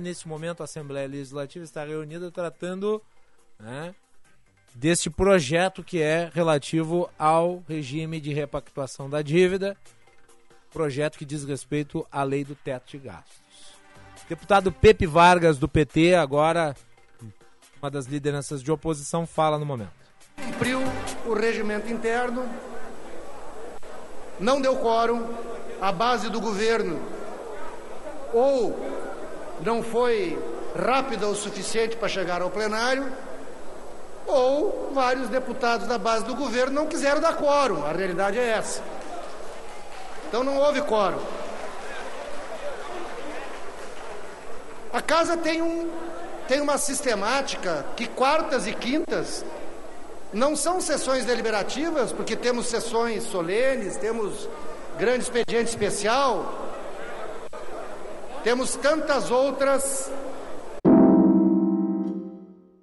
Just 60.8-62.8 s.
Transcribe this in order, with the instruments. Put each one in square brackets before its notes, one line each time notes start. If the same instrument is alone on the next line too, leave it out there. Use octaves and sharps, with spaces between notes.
[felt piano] F#3 G3 A3 C4 D#4 E4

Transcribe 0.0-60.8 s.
Nesse momento, a Assembleia Legislativa está reunida tratando né, deste projeto que é relativo ao regime de repactuação da dívida projeto que diz respeito à lei do teto de gastos. Deputado Pepe Vargas, do PT, agora uma das lideranças de oposição, fala no momento. Cumpriu o regimento interno, não deu quórum, a base do governo ou não foi rápida o suficiente para chegar ao plenário, ou vários deputados da base do governo não quiseram dar quórum. A realidade é essa. Então não houve quórum. A casa tem, um, tem uma sistemática que quartas e quintas não são sessões deliberativas, porque temos sessões solenes, temos grande expediente especial, temos tantas outras